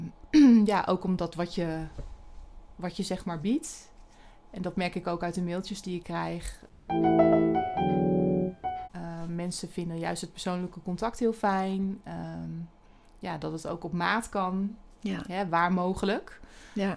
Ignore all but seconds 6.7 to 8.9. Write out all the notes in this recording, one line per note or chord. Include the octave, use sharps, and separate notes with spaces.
E3 A3 E4 G4 G5
F#5
E5
E5
F#5
E2 D3 F#3 G5
F#5